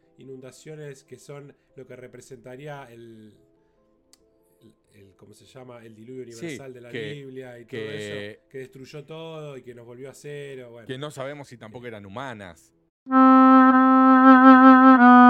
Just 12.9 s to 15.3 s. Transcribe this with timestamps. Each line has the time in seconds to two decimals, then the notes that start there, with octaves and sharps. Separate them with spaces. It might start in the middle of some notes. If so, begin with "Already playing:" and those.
13.09 C4
13.72 C4
14.97 B3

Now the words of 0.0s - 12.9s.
inundaciones que son lo que representaría el, el, ¿cómo se llama? El diluvio universal de la Biblia y todo eso, que destruyó todo y que nos volvió a cero. Que no sabemos si tampoco eran humanas.